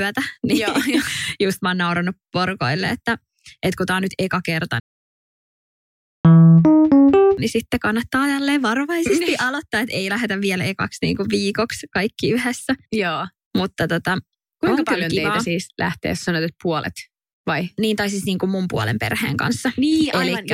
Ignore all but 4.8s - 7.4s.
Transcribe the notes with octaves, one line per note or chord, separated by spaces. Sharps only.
E3
D#4
C#4
G4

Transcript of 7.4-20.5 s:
niin sitten kannattaa jälleen varovaisesti aloittaa, että ei lähdetä vielä ekaksi niin kuin viikoksi kaikki yhdessä. joo. Mutta tota, Kuinka on paljon kivaa. teitä siis lähtee, jos sanoit, että puolet? Vai? Niin, tai siis niin kuin mun puolen perheen kanssa. Niin, Elikkä